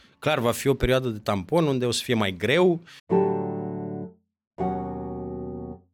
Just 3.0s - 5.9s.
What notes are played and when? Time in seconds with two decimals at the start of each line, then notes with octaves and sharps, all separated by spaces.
3.09 A2 D3 F#3 G3 G4 A5
4.58 D#2 B2 F#3 C#4 F#5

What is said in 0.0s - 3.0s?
Clar, va fi o perioadă de tampon unde o să fie mai greu,